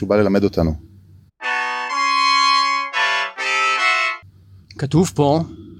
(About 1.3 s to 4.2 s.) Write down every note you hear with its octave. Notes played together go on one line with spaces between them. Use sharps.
B3 D#4 F#4 A5
C#4 C6 C#6
G3 F4 B4 C#5 E5 A5
C4 D#4 G4 A4
F4 F#4 A4 E5 F#5 C6